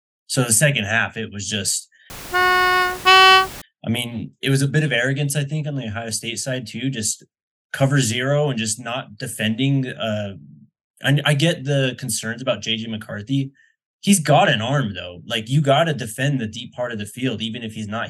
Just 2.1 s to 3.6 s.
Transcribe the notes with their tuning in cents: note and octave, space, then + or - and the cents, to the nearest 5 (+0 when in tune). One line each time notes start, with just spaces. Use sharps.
F#4 -25
F#4 +40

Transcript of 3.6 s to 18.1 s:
I mean, it was a bit of arrogance, I think, on the Ohio State side too, just cover zero and just not defending. Uh, I, I get the concerns about JJ McCarthy, he's got an arm though. Like you got to defend the deep part of the field, even if he's not